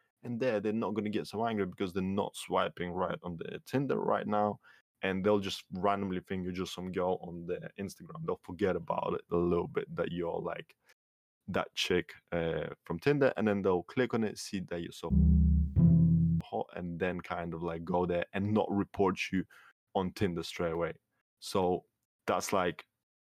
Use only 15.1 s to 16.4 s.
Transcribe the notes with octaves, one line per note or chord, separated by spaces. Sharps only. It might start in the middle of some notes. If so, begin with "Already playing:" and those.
Already playing: D2 C3 E3 G3
F2 C3 E3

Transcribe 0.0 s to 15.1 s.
and there they're not going to get so angry because they're not swiping right on the tinder right now and they'll just randomly think you're just some girl on the instagram they'll forget about it a little bit that you're like that chick uh, from Tinder, and then they'll click on it, see that you're so